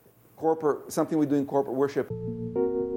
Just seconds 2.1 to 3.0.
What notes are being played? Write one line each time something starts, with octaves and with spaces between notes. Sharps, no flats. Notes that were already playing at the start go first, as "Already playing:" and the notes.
Already playing: A#2 F3 A4
A#3
C4 F#4 A#4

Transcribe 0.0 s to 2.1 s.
corporate, something we do in corporate worship